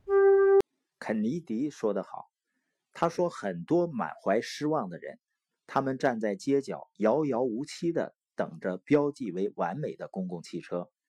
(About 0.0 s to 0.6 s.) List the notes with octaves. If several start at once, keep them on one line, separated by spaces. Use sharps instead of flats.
G4
G4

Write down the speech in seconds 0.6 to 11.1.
肯尼迪说得好，他说很多满怀失望的人，他们站在街角，遥遥无期的等着标记为完美的公共汽车，